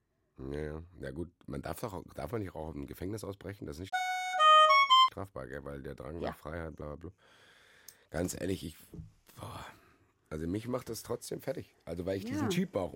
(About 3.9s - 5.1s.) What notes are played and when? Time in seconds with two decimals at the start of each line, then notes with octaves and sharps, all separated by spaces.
3.93 F#5
4.39 D#5
4.69 C#6
4.90 C6